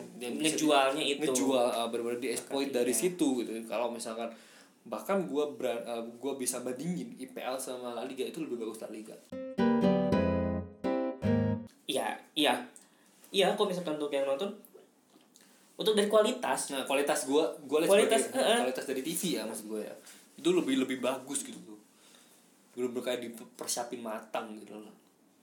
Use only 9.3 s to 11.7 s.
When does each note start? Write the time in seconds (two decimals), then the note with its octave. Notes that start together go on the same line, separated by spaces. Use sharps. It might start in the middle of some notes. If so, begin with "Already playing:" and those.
9.32 C4
9.58 D2 A#3 G4 B4
9.81 D2 F#3 B3 G4 D5
10.12 F2 G#3 C4 E4 B4
10.84 C4 D4 E4 G4
11.22 D#2 G#2 G#3 A#3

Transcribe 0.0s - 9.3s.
Yang bisa di- Ngejualnya itu. ngejual uh, benar-benar di exploit dari situ gitu. Kalau misalkan bahkan gua beran, uh, gua bisa bandingin IPL sama La Liga itu lebih bagus La Liga.